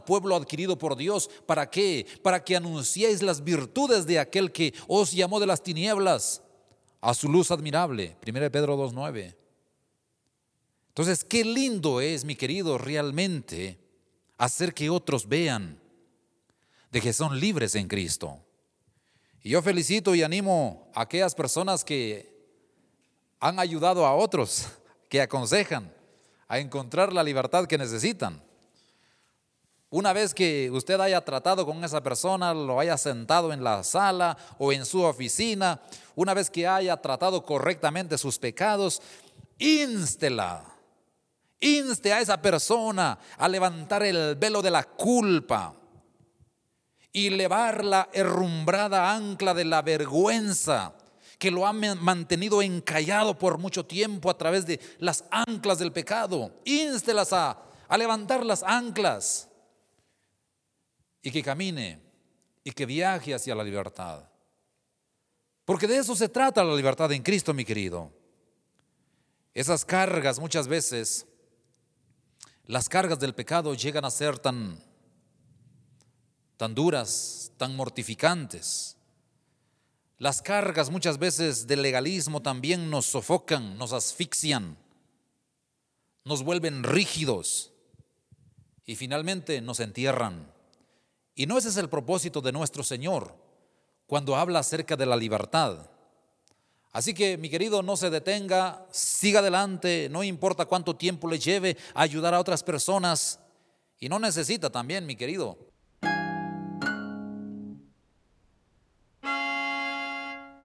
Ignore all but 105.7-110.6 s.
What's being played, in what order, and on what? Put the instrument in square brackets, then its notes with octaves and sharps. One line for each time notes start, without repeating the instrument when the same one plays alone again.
[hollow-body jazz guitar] G2 E3 [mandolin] F5 G#5
[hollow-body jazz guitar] G#2 C#3 [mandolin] F6 F#6
[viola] C#4 F5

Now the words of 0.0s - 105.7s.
pueblo adquirido por Dios. ¿Para qué? Para que anunciéis las virtudes de aquel que os llamó de las tinieblas a su luz admirable. 1 Pedro 2.9. Entonces, qué lindo es, mi querido, realmente hacer que otros vean de que son libres en Cristo. Y yo felicito y animo a aquellas personas que han ayudado a otros, que aconsejan a encontrar la libertad que necesitan. Una vez que usted haya tratado con esa persona, lo haya sentado en la sala o en su oficina, una vez que haya tratado correctamente sus pecados, ínstela Inste a esa persona a levantar el velo de la culpa y levar la herrumbrada ancla de la vergüenza que lo ha mantenido encallado por mucho tiempo a través de las anclas del pecado. Ínstelas a, a levantar las anclas y que camine y que viaje hacia la libertad. Porque de eso se trata la libertad en Cristo, mi querido. Esas cargas muchas veces las cargas del pecado llegan a ser tan, tan duras, tan mortificantes. Las cargas muchas veces del legalismo también nos sofocan, nos asfixian, nos vuelven rígidos y finalmente nos entierran. Y no ese es el propósito de nuestro Señor cuando habla acerca de la libertad. Así que, mi querido, no se detenga, siga adelante, no importa cuánto tiempo le lleve a ayudar a otras personas. Y no necesita también, mi querido,